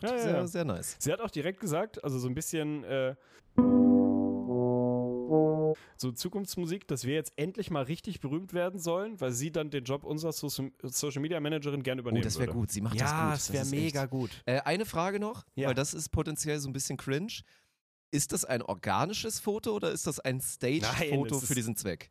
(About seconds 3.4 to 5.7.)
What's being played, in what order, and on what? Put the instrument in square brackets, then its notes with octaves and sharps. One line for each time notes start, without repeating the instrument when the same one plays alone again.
[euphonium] G2 [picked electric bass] B3
[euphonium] B2
D#3